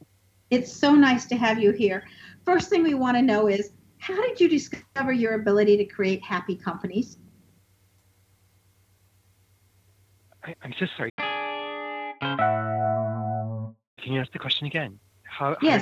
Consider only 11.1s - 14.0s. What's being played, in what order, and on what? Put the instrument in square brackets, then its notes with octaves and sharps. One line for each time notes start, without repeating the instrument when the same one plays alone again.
[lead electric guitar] D4 G#4
C#3 C5
[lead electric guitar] A2 [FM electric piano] E5 F#5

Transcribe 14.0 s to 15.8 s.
Can you ask the question again? How, yes.